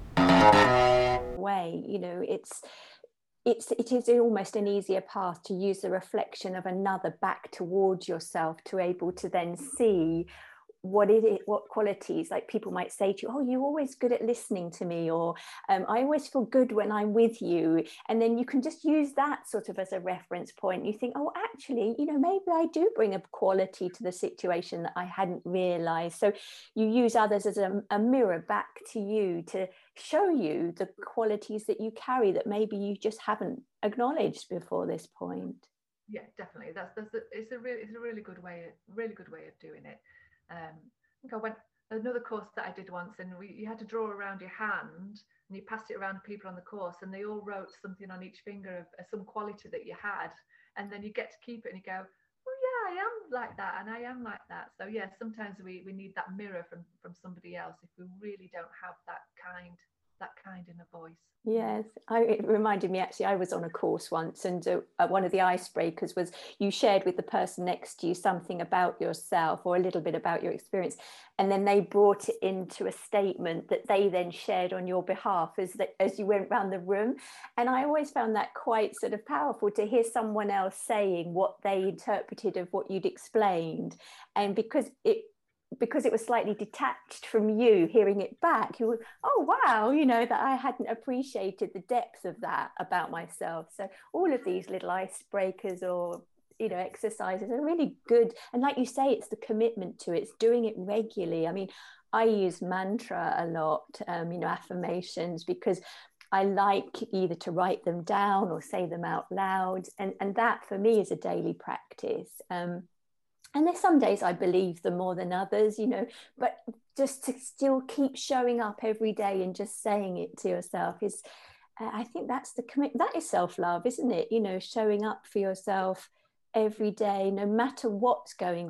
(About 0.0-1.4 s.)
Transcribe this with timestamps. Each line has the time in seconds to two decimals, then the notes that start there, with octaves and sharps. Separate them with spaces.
0.17 F2
0.29 F2
0.41 G#2
0.52 G2
0.64 B2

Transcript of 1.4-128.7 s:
way. You know, it's it's it is almost an easier path to use the reflection of another back towards yourself to able to then see what is it what qualities like people might say to you oh you're always good at listening to me or um, i always feel good when i'm with you. And then you can just use that sort of as a reference point. You think oh actually you know maybe i do bring a quality to the situation that i hadn't realized. So you use others as a, a mirror back to you to show you the qualities that you carry that maybe you just haven't acknowledged before this point. Yeah definitely. That's that's a, it's a really it's a really good way really good way of doing it um, I think I went another course that I did once, and we, you had to draw around your hand, and you passed it around to people on the course, and they all wrote something on each finger of, of some quality that you had, and then you get to keep it, and you go, oh yeah, I am like that, and I am like that. So yeah, sometimes we we need that mirror from from somebody else if we really don't have that kind that kind in a voice. Yes, I, it reminded me actually, I was on a course once, and uh, one of the icebreakers was you shared with the person next to you something about yourself or a little bit about your experience, and then they brought it into a statement that they then shared on your behalf as that as you went around the room. And I always found that quite sort of powerful to hear someone else saying what they interpreted of what you'd explained, and because it because it was slightly detached from you hearing it back you were oh wow you know that i hadn't appreciated the depth of that about myself so all of these little icebreakers or you know exercises are really good and like you say it's the commitment to it it's doing it regularly i mean i use mantra a lot um, you know affirmations because I like either to write them down or say them out loud. And, and that for me is a daily practice. Um, and there's some days I believe them more than others, you know, but just to still keep showing up every day and just saying it to yourself is, uh, I think that's the commit. That is self love, isn't it? You know, showing up for yourself every day, no matter what's going